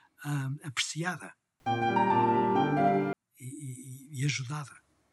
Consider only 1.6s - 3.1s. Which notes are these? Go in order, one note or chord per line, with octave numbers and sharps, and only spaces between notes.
A#2 G5
G5
G3
A#5
A#2 A5
G3
D3 G5
G3 F5